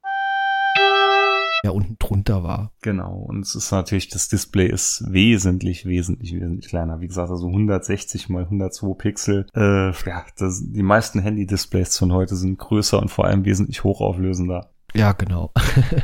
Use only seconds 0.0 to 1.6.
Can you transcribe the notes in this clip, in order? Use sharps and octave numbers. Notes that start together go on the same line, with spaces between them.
G5
G4 E5